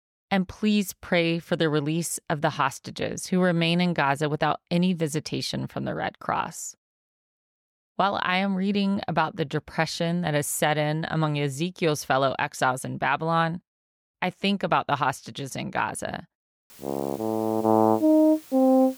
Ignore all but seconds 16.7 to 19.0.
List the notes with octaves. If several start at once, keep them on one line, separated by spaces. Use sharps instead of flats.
C#2
A2
A2
D#4
C4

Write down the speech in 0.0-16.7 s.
And please pray for the release of the hostages who remain in Gaza without any visitation from the Red Cross. While I am reading about the depression that has set in among Ezekiel's fellow exiles in Babylon, I think about the hostages in Gaza.